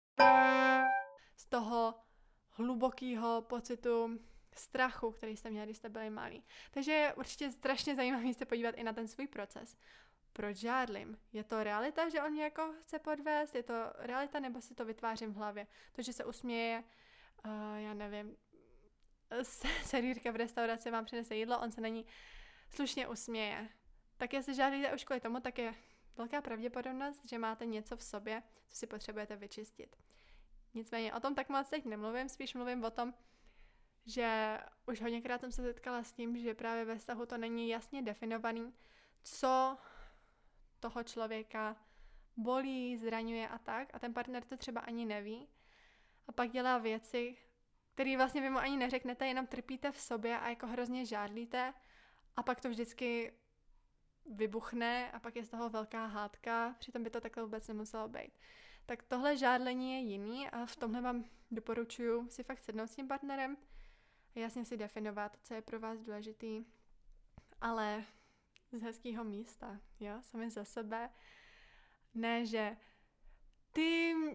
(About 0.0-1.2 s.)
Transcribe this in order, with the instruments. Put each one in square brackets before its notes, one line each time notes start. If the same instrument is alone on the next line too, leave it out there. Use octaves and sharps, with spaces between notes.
[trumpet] C4 [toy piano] C#5 A5 B5 [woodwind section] G5